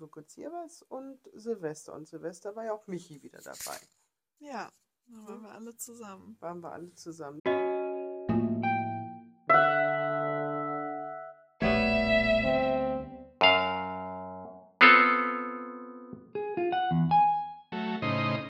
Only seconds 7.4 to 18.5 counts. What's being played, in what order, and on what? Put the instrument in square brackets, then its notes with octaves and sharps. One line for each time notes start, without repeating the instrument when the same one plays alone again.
[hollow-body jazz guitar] C#4 [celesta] F#4 D#5
[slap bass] A2 F3 A3 [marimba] A#3 F4
[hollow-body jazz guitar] G5
[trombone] D3 [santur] E5 F#5
[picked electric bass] D1 A#1 A3 [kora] G3 B3 C#5 [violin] E5
[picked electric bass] D2 [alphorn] C4
[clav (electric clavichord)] F#2 F5
B3 C4 F4 A4 C#5
[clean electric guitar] G#4
F4
F#5
E2
G#5
[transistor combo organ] F#3 A3
A2 C#3 D#4 C5 D#5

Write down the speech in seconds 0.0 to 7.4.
du kurz hier warst, und Silvester. Und Silvester war ja auch Michi wieder dabei. Ja, da waren Mhm. wir alle zusammen. waren wir alle zusammen.